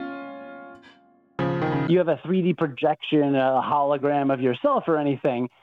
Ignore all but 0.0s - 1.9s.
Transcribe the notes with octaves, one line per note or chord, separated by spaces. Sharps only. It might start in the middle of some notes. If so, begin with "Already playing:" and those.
Already playing: C#4 F4
C#3 F3
D#3
C#3